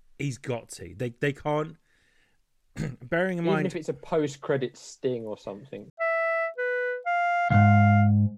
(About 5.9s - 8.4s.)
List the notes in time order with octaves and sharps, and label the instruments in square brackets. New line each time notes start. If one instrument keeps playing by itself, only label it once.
[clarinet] E5
B4
F5
[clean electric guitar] C2 G#2 [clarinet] F5